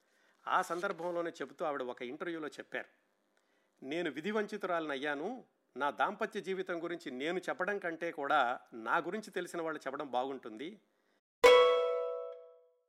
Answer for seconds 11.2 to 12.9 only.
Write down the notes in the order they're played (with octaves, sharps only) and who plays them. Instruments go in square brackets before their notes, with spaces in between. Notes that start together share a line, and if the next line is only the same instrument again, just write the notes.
[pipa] B4 C#5 E5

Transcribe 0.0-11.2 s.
ఆ సందర్భంలోనే చెబుతూ ఆవిడ ఒక ఇంటర్వ్యూలో చెప్పారు. నేను విధివంచితురాలనయ్యాను నా దాంపత్య జీవితం గురించి నేను చెప్పడం కంటే కూడా నా గురించి తెలిసిన వాళ్ళు చెప్పడం బాగుంటుంది.